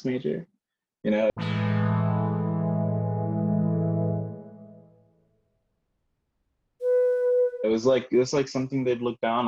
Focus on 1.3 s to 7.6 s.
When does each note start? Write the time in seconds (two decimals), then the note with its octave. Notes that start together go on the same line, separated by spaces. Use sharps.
1.36 A2 E3 G#3
6.81 B4